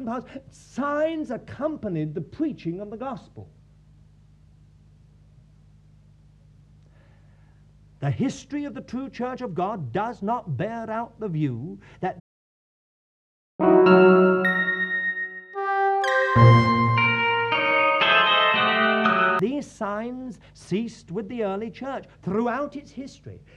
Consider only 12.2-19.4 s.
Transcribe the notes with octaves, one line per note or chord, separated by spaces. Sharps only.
F#3 D#4 E4 F#4
F#3 E6 F6
A#6
G4
C5 G6 A#6
A#2 C6
A#4
D#4 C#5
G#4 A4 C5 E5
A4 C5 D#5
A3 G4 F#5
F#3 D#6 E6 F#6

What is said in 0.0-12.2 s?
parts. Signs accompanied the preaching of the gospel. The history of the true church of God does not bear out the view that